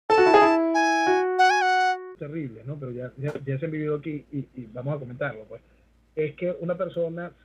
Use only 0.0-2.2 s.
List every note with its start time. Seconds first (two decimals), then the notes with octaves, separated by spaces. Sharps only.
0.09 A4 A5
0.18 F#4
0.26 E4
0.34 G#4
0.42 E4
0.74 G#5
1.06 F#4
1.39 F#5
1.50 G#5
1.62 F#5